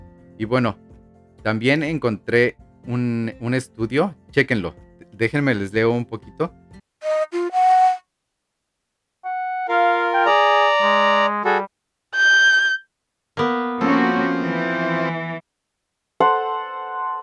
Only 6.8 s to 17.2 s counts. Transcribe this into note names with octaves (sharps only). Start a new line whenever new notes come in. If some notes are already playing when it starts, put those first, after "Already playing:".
D#5
F4
F#5
F#5
F4 A#4 F5
G5
G#4 D5 A#5
G#3
G3 F#4 G#4 A4
G6
A#3 B3
F3 A#3 C4 C#4 F#4 A4
E3
A4 C5 F#5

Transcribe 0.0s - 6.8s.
Y bueno, también encontré un, un estudio, chéquenlo, déjenme les leo un poquito